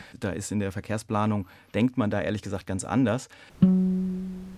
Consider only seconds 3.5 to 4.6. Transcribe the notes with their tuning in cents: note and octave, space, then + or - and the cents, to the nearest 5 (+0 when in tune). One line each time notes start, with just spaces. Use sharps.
F#3 +5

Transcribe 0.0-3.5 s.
Da ist in der Verkehrsplanung, denkt man da ehrlich gesagt ganz anders.